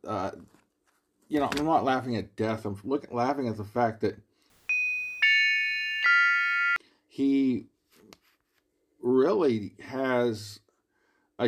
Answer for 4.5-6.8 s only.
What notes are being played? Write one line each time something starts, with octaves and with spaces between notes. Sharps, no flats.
D#7
A6 C#7 F7
F6 B6 F7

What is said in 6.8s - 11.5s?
he really has a